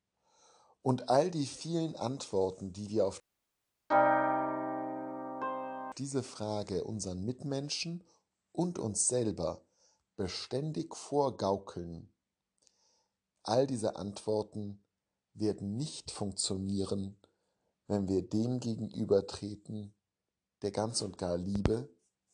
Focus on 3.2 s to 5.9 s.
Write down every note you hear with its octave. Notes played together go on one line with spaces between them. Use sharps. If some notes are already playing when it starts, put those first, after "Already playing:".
C3 G3 D#4
C5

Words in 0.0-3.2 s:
Und all die vielen Antworten, die wir auf